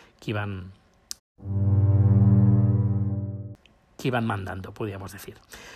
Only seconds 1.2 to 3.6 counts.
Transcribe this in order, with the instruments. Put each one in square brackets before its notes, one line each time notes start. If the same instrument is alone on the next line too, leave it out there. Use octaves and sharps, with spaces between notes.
[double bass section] G2 A#2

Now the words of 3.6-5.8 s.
que iban mandando, podríamos decir.